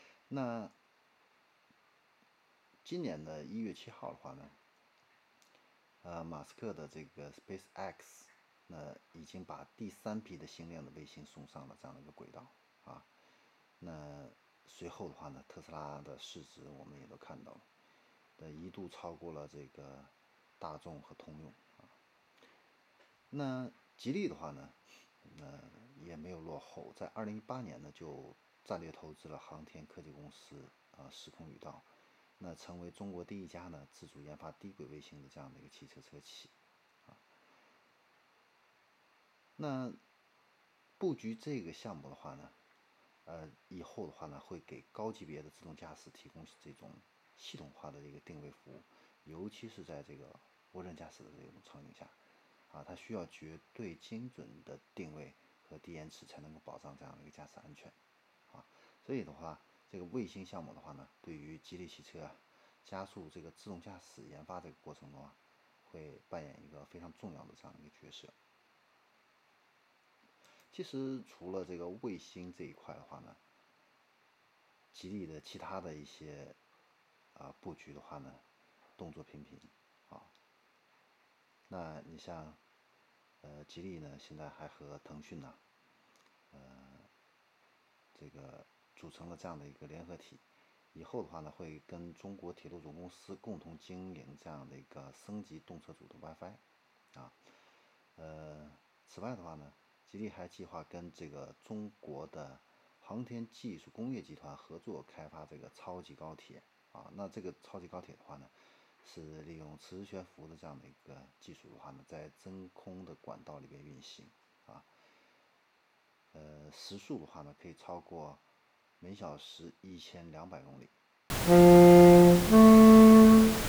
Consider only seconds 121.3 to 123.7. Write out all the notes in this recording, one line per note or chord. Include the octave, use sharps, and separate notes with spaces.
F3
A3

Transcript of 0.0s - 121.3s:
那今年的一月七号的话呢？呃，马斯克的这个 SpaceX，那已经把第三批的星链的卫星送上了这样的一个轨道啊。那随后的话呢，特斯拉的市值我们也都看到了，那一度超过了这个大众和通用啊。那吉利的话呢，那也没有落后，在二零一八年呢就战略投资了航天科技公司啊，时空宇道。那成为中国第一家呢自主研发低轨卫星的这样的一个汽车车企，啊，那布局这个项目的话呢，呃，以后的话呢会给高级别的自动驾驶提供这种系统化的一个定位服务，尤其是在这个无人驾驶的这种场景下，啊，它需要绝对精准的定位和低延迟才能够保障这样的一个驾驶安全，啊，所以的话。这个卫星项目的话呢，对于吉利汽车啊，加速这个自动驾驶研发这个过程中啊，会扮演一个非常重要的这样一个角色。其实除了这个卫星这一块的话呢，吉利的其他的一些啊布局的话呢，动作频频啊。那你像呃吉利呢，现在还和腾讯呢，呃这个。组成了这样的一个联合体，以后的话呢，会跟中国铁路总公司共同经营这样的一个升级动车组的 WiFi，啊，呃，此外的话呢，吉利还计划跟这个中国的航天技术工业集团合作开发这个超级高铁，啊，那这个超级高铁的话呢，是利用磁悬浮的这样的一个技术的话呢，在真空的管道里边运行，啊，呃，时速的话呢，可以超过。每小时一千两百公里，